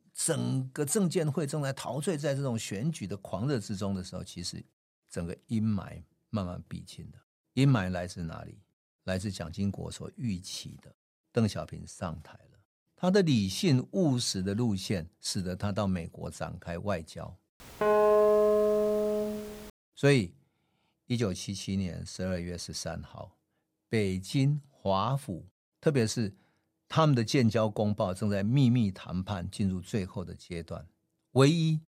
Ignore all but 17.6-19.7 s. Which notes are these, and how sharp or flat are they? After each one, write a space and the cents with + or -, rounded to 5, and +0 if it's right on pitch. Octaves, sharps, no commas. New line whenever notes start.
G#3 +25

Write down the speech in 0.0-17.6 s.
整个政见会正在陶醉在这种选举的狂热之中的时候，其实整个阴霾慢慢逼近了。阴霾来自哪里？来自蒋经国所预期的邓小平上台了。他的理性务实的路线，使得他到美国展开外交。